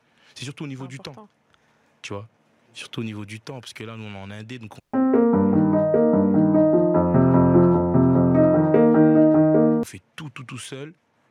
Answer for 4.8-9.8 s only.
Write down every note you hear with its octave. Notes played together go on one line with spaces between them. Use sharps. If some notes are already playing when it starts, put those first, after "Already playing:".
C4
A#3
G2
D#3
D#4
A#3
G2
D#3
D#4
F3
F2
C3
F2
F3
F2
C3
F2
D#4
D#3
A#3
D#3
D#4
D#3
A#3